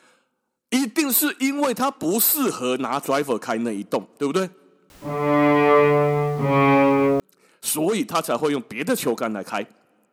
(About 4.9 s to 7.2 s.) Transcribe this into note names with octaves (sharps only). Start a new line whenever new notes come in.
D3
C#3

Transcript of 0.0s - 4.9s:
一定是因为他不适合拿 driver 开那一洞，对不对？